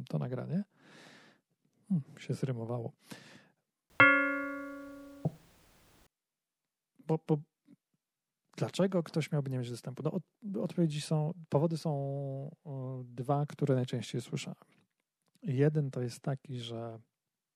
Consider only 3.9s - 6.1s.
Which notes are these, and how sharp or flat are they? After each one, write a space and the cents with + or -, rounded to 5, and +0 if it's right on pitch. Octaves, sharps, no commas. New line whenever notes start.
C#4 +30 C5 +35